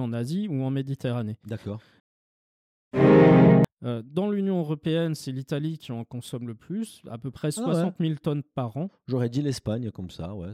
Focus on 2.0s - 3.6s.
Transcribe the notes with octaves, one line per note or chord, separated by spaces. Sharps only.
C3 D#3 F3 G#3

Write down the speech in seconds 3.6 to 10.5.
Euh, dans l'Union européenne, c'est l'Italie qui en consomme le plus, à peu près Ah 60 000 tonnes par an. J'aurais dit l'Espagne comme ça, ouais.